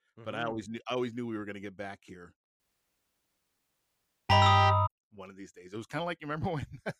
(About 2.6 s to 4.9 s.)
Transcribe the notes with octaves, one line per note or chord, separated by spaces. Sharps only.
G2 G4 D#5 A#5 B5
D#6 E6